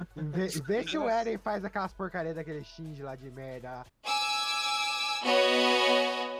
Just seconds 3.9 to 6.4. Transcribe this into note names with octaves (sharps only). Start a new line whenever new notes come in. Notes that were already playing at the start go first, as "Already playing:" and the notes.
G#5 D6 E6
B3 F#4 C#5 D#5 G#5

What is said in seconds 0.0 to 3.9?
Vê, o Eren faz aquelas porcarias daquele Shinji lá de merda.